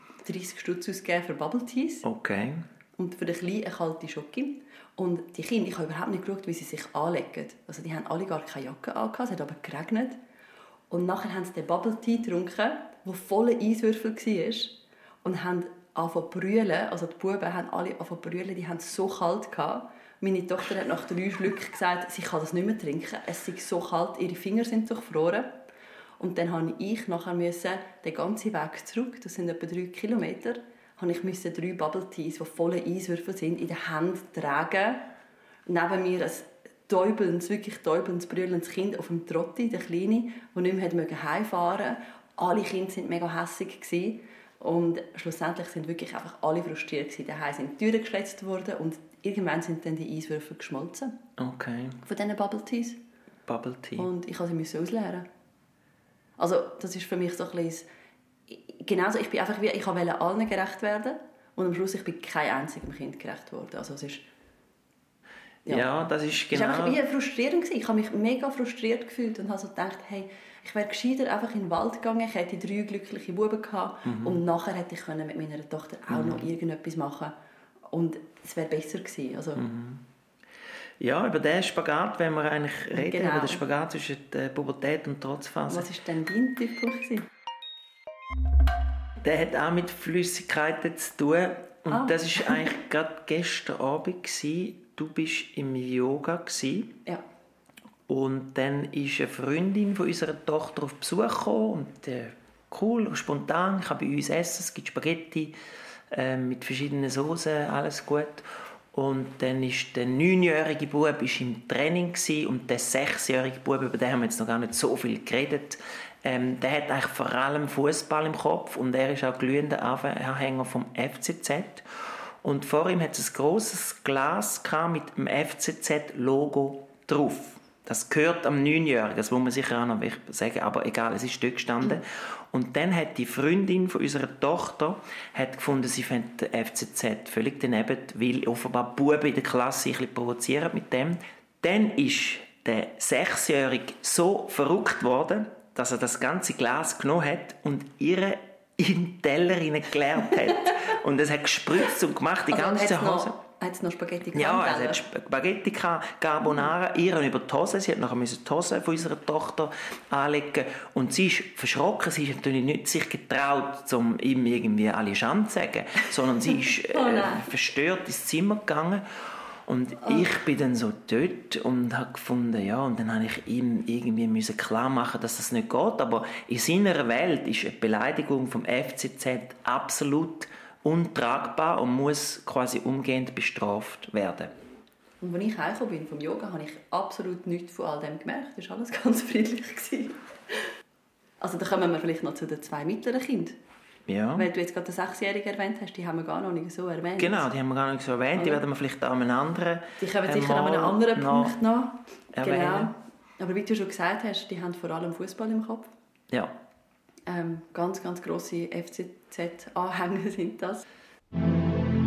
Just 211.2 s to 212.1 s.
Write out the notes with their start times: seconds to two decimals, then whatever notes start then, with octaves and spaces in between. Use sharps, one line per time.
211.30 F2 C3 E3 A3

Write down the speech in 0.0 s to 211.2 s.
30 Stutz ausgegeben für Bubble Teas. Okay. Und für den Kleinen eine kalte Schoki. Und die Kinder, ich habe überhaupt nicht geschaut, wie sie sich anlegen. Also die haben alle gar keine Jacke angehabt, es hat aber geregnet. Und nachher haben sie den Bubble Tea getrunken, der voller Eiswürfel war. Und haben angefangen zu brüllen. Also die Buben haben alle angefangen zu brüllen, die haben es so kalt gehabt. Meine Tochter hat nach drei Schlücken gesagt, sie kann das nicht mehr trinken. Es ist so kalt, ihre Finger sind durchfroren. Und dann musste ich nachher müssen, den ganzen Weg zurück, das sind etwa drei Kilometer, habe ich müssen drei Bubble Teas, die voller Eiswürfel sind, in der Hand tragen. Neben mir ein täubelndes, wirklich täubelndes, brüllendes Kind auf dem Trotti, der Kleine, der nicht mehr heimfahren konnte. Alle Kinder waren mega hässlich. Und schlussendlich sind wirklich einfach alle frustriert gewesen. Daheim sind die Türen geschletzt worden und irgendwann sind dann die Eiswürfel geschmolzen. Okay. Von diesen Bubble Teas. Bubble Tea. Und ich musste sie ausleeren. Also das ist für mich so ein bisschen... Genauso, ich bin einfach wie... Ich wollte allen gerecht werden und am Schluss ich bin kein einzigem Kind gerecht worden. Also es ist... Ja, ja das ist genau... Es war einfach wie frustrierend. Gewesen. Ich habe mich mega frustriert gefühlt und habe so gedacht, hey, ich wäre gescheiter einfach in den Wald gegangen, ich hätte drei glückliche Buben gehabt mhm. und nachher hätte ich mit meiner Tochter auch mhm. noch irgendetwas machen und es wäre besser gewesen. Also, mhm. Ja, über den Spagat, wenn wir eigentlich reden, genau. über den Spagat zwischen der Pubertät und Trotzphase. Was war denn dein Tiefpunkt? Der hat auch mit Flüssigkeiten zu tun. Und ah. das war eigentlich gerade gestern Abend. Gewesen. Du bist im Yoga. Gewesen. Ja. Und dann ist eine Freundin von unserer Tochter auf Besuch gekommen und äh, cool, spontan, ich kann bei uns essen, es gibt Spaghetti äh, mit verschiedenen Soßen, alles gut. Und dann ist der neunjährige Bub ist im Training und der sechsjährige Bub, über den haben wir jetzt noch gar nicht so viel geredet, ähm, der hat eigentlich vor allem Fußball im Kopf und er ist auch glühender Anhänger vom FCZ. Und vor ihm hat es ein großes Glas mit dem FCZ-Logo drauf. Das gehört am Neunjährigen, das muss man sicher auch noch sagen, aber egal, es ist dort gestanden. Und dann hat die Freundin von unserer Tochter hat gefunden, sie fände den FCZ völlig daneben, weil offenbar Buben in der Klasse ein bisschen provozieren mit dem. Dann ist der Sechsjährige so verrückt worden, dass er das ganze Glas genommen hat und ihre in den Teller hineingeleert hat. und es hat gespritzt und gemacht, die Also ganze Hose. Noch, hat es noch Spaghetti Ja, gehabt, also oder? hat Spaghetti gehabt, Carbonara, ihr über die Hose. Sie hat nachher die Hose von unserer Tochter anlegen und sie ist verschrocken. Sie ist natürlich nicht sich getraut, um ihm irgendwie alle Schande zu sagen, sondern sie ist Oh äh, verstört ins Zimmer gegangen. Und ich bin dann so dort und habe gefunden, ja, und dann habe ich ihm irgendwie müssen klar machen, dass das nicht geht. Aber in seiner Welt ist eine Beleidigung vom FCZ absolut untragbar und muss quasi umgehend bestraft werden. Und als ich heimgekommen bin vom Yoga, habe ich absolut nichts von all dem gemerkt. Das war alles ganz friedlich. gewesen. Also da kommen wir vielleicht noch zu den zwei mittleren Kindern. Ja. Weil du jetzt gerade den Sechsjährigen erwähnt hast, die haben wir gar noch nicht so erwähnt. Genau, die haben wir gar nicht so erwähnt. Die Oder? werden wir vielleicht an einem anderen Die kommen sicher an einem anderen noch Punkt noch. erwähnen. Genau. Aber wie du schon gesagt hast, die haben vor allem Fußball im Kopf. Ja. Ähm, ganz, ganz grosse FCZ-Anhänger sind das.